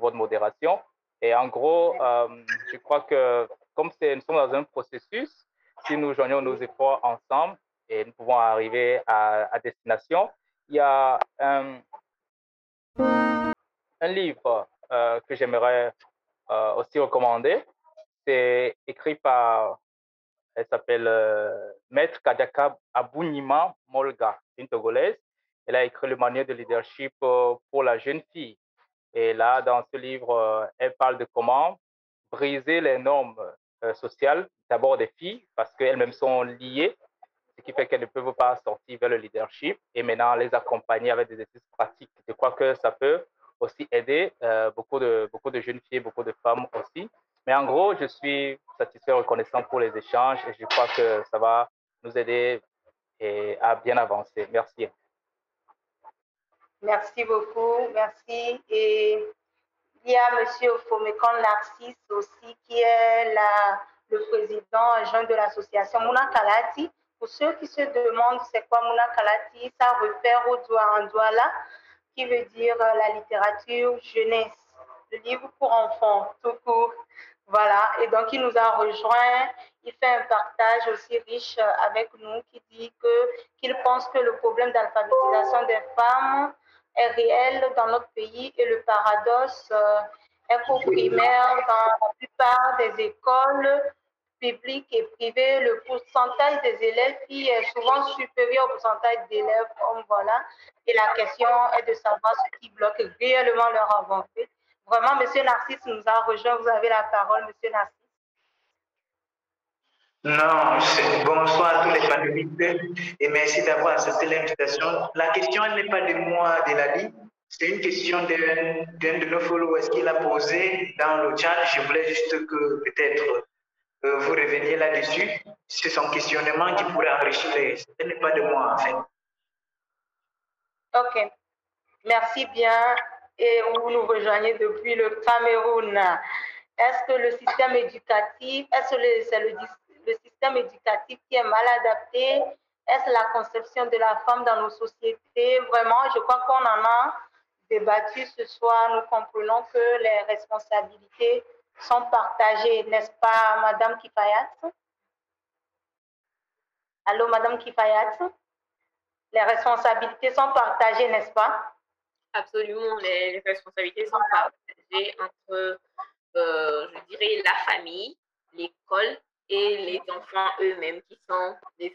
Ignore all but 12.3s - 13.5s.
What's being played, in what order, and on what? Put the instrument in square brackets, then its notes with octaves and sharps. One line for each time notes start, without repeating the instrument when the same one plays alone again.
[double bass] A#3 D#4 [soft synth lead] C4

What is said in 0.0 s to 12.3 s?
votre modération. Et en gros, je crois que comme nous sommes dans un processus, si nous joignons nos efforts ensemble et nous pouvons arriver à, destination, il y a un,